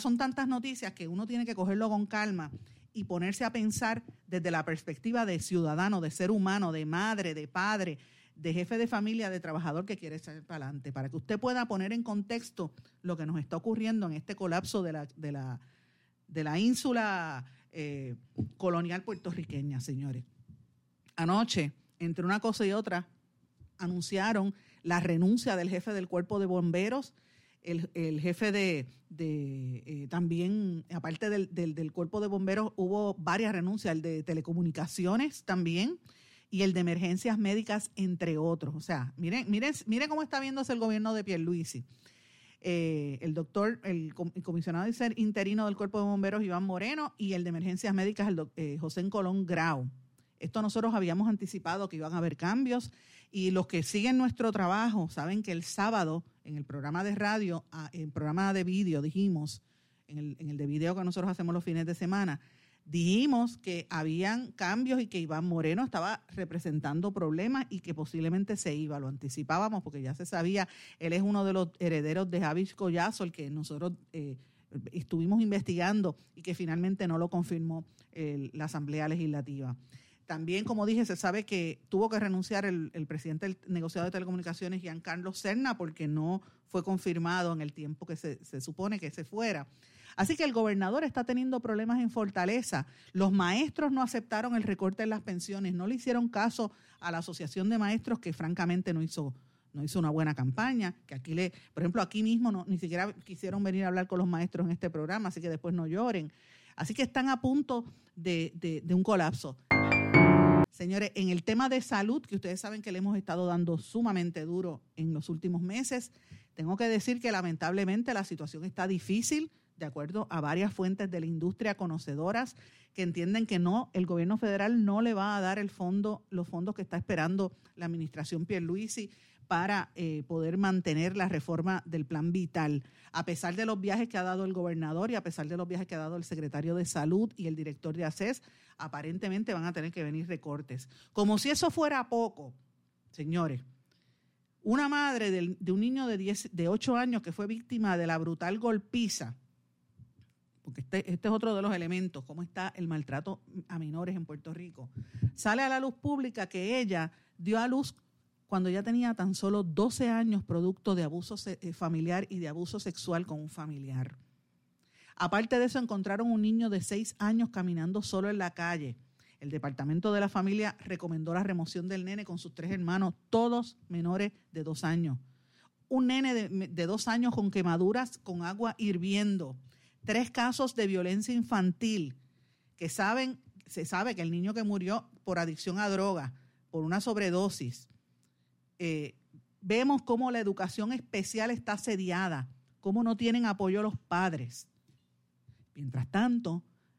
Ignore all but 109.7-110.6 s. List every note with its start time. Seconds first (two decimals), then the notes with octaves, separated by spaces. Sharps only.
109.71 G#1 C7
109.92 D7
110.14 F#2 D3 F3 C#7